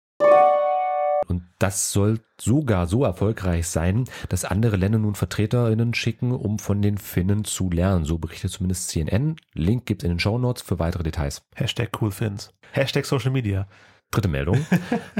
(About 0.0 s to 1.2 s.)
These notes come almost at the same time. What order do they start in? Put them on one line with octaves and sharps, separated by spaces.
D5 C#6 D#5 F#5